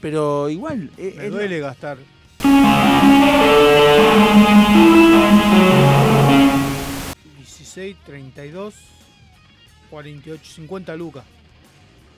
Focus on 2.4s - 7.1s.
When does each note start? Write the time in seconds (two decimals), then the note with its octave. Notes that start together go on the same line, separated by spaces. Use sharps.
2.44 C#4
2.64 G#3
2.83 C#4
3.02 C#4
3.21 D4
3.41 A4
3.60 D4
3.79 A4
3.98 G#3
4.18 G#3
4.36 G#3
4.56 G#3
4.75 E4
4.95 E4
5.13 G#3
5.33 G#3
5.51 F#3
5.71 C#3
5.91 A3
6.10 C#3
6.29 C#4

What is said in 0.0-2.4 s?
Pero igual. eh, Me es duele la- gastar